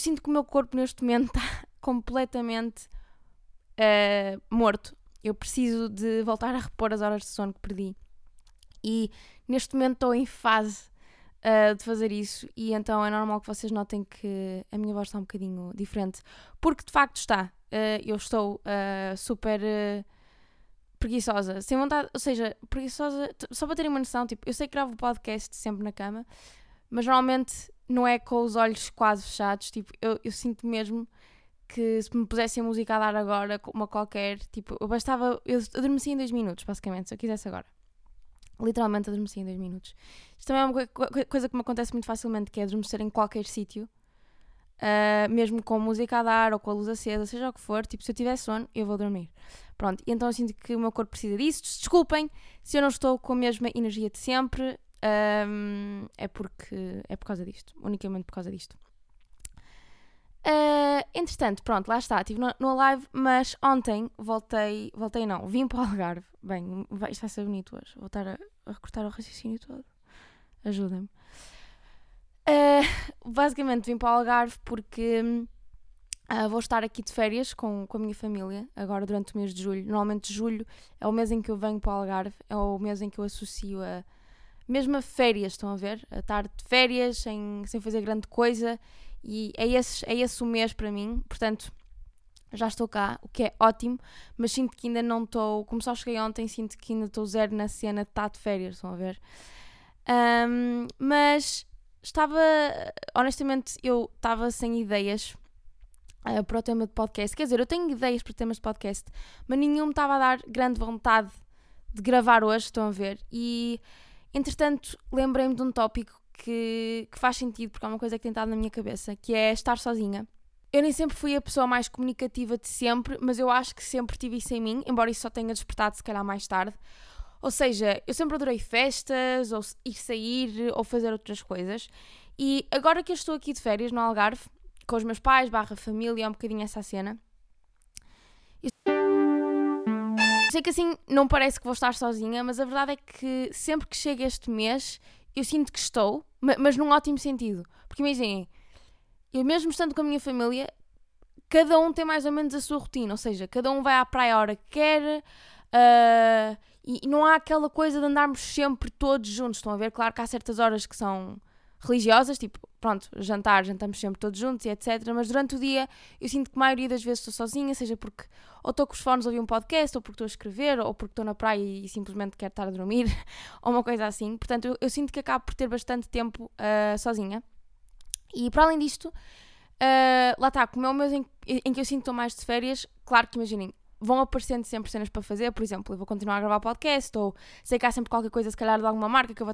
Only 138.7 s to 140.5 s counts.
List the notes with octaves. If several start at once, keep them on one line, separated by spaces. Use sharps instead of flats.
D4 G4
A3
A5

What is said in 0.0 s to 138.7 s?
sinto que o meu corpo neste momento está completamente uh, morto. Eu preciso de voltar a repor as horas de sono que perdi. E neste momento estou em fase uh, de fazer isso, e então é normal que vocês notem que a minha voz está um bocadinho diferente, porque de facto está. Uh, eu estou super preguiçosa, sem vontade, ou seja, preguiçosa, só para terem uma noção, tipo, eu sei que gravo podcast sempre na cama, mas normalmente não é com os olhos quase fechados, tipo, eu, eu sinto mesmo que se me pusessem música a dar agora, uma qualquer, tipo, eu bastava, eu adormecia em dois minutos, basicamente, se eu quisesse agora. Literalmente adormeci em dois minutos. Isto também é uma coisa que me acontece muito facilmente, que é adormecer em qualquer sítio, uh, mesmo com música a dar ou com a luz acesa, seja o que for, tipo, se eu tiver sono, eu vou dormir. Pronto, então eu sinto que o meu corpo precisa disso. Desculpem se eu não estou com a mesma energia de sempre, um, é porque é por causa disto, unicamente por causa disto. Uh, entretanto, pronto, lá está, estive no, no live, mas ontem voltei, voltei não, vim para o Algarve. Bem, vai, isto vai ser bonito hoje, vou estar a, a recortar o raciocínio todo. Ajudem-me. Uh, basicamente vim para o Algarve porque uh, vou estar aqui de férias com, com a minha família, agora durante o mês de julho. Normalmente julho é o mês em que eu venho para o Algarve, é o mês em que eu associo a mesmo a férias, estão a ver? A estar de férias sem, sem fazer grande coisa e é esse, é esse o mês para mim, portanto já estou cá, o que é ótimo, mas sinto que ainda não estou, como só cheguei ontem, sinto que ainda estou zero na cena de de férias, estão a ver? Um, mas estava, honestamente, eu estava sem ideias uh, para o tema de podcast. Quer dizer, eu tenho ideias para temas de podcast, mas nenhum me estava a dar grande vontade de gravar hoje, estão a ver? E entretanto, lembrei-me de um tópico que, que faz sentido, porque é uma coisa que tem estado na minha cabeça, que é estar sozinha. Eu nem sempre fui a pessoa mais comunicativa de sempre, mas eu acho que sempre tive isso em mim, embora isso só tenha despertado se calhar mais tarde. Ou seja, eu sempre adorei festas, ou ir sair, ou fazer outras coisas. E agora que eu estou aqui de férias no Algarve, com os meus pais, barra família, é um bocadinho essa cena. Eu